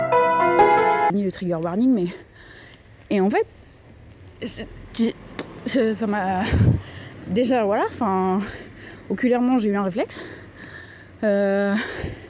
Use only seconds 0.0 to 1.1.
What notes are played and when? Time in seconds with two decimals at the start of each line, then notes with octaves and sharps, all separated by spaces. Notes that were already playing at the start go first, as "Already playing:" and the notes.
Already playing: C2 C3 E5 F5
0.12 B4
0.40 F4
0.59 G#4
0.77 A4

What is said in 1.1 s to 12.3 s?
mis le trigger warning, mais. Et en fait, ça m'a. Déjà, voilà, enfin, oculairement, j'ai eu un réflexe. Euh,